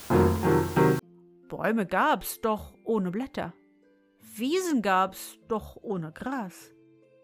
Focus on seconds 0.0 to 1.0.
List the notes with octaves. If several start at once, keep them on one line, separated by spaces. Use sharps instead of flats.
F1 F2 D#3 F#3 A#3
F2 C3 D#3 F#3
C3 D#3 F#3